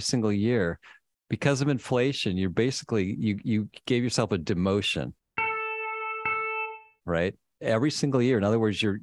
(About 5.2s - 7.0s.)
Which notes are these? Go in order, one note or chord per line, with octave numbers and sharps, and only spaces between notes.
A4
A4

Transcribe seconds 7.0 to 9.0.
right? Every single year. In other words, you're